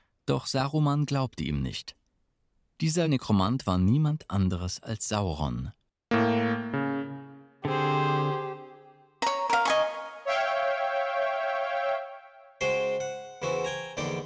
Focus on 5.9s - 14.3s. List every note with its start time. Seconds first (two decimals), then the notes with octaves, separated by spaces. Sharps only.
6.11 A2 A#3
6.73 C#3
7.65 D3 C4 G4 G#4 C5
9.22 C#5 A#5
9.50 A#4 F5
9.65 D#5 G#5 C#6
10.25 C#5 E5 F5 G5
12.61 C#3 G#3 F#4 C5 G5 C6
13.00 F#5
13.42 E2 C#3 E3 C4 F#4
13.65 G5 G#5 A#5
13.97 A#1 E2 D3 D#4 D5 G5